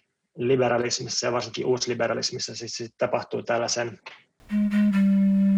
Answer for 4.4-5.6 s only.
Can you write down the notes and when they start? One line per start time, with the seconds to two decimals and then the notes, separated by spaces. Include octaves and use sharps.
4.50 G#3
4.71 G#3
4.93 G3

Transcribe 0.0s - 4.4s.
liberalismissa ja varsinkin uusliberalismissa siis sit tapahtuu tällaisen